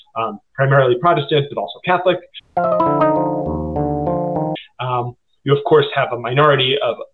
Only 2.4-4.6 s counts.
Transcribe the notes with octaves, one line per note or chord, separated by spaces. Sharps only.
F3 F5
E5
D#5
E4 E5
D3
D#4 D#5
F3
D#2
D3
F3
D#3